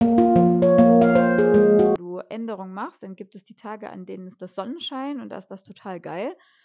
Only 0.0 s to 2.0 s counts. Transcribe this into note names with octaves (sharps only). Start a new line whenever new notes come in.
A#3
F4
F3
C#5
A#3
F5
C5
G#4
G#3
F#4